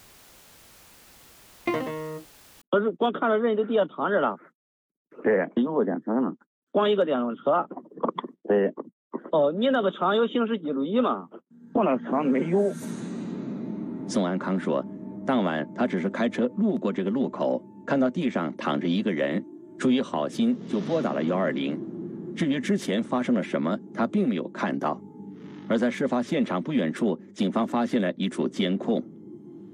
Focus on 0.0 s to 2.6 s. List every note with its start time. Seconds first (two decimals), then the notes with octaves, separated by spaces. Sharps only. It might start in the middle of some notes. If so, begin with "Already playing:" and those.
1.67 F4
1.74 D#3
1.80 C4
1.87 D#3